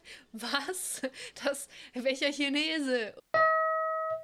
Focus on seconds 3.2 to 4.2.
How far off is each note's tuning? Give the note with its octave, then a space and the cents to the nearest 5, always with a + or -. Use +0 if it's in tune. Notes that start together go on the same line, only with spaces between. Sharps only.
D#5 +45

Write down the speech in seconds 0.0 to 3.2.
Was? Das, welcher Chinese?